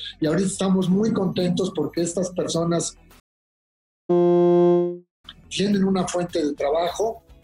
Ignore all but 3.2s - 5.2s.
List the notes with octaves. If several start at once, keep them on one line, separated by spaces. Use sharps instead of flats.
F3